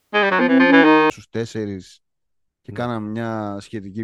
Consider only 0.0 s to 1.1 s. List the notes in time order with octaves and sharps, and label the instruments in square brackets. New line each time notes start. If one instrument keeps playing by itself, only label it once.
[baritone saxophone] G#3
G3
F#3
[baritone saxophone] F3 [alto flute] B3
[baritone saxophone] E3 [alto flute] C4
[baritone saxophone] F3
[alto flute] C#4
[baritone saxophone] E3
[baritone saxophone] D#3 [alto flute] D#4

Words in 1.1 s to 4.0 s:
στους 4 και Ναι. κάναμε μια σχετική